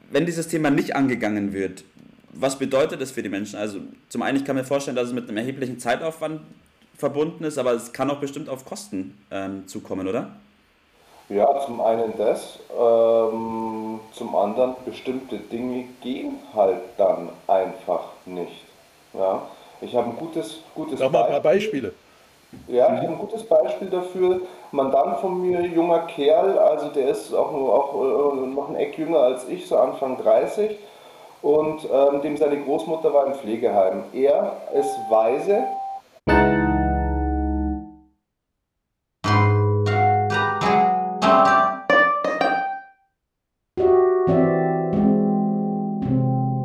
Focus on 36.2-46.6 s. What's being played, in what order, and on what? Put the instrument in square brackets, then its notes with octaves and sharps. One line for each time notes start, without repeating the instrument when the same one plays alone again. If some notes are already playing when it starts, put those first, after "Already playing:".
[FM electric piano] C#2 E3 G#3 D#4 F#5 A5
[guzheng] G#2 B4 C6
F#4 F5
G4 B4 A#5
F#3 G#3 F#4 G#4
G3 A3 C4 C#4 G#4
G4 D5
[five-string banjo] D5
D#5
G5
[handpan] F#4 G4 D#5 E5
E3 C4 D5 E5
G#3 C4
C3 C4